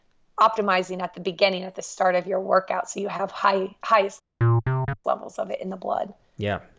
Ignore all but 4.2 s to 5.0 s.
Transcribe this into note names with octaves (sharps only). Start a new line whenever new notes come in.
A#2
C3
C#3